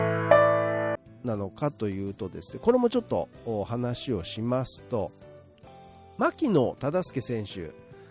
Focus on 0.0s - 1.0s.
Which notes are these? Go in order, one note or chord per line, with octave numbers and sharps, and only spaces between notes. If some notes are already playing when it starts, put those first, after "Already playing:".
Already playing: A2 E3 A3
D5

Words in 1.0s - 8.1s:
なのかというとですねこれもちょっと話をしますと牧野忠介選手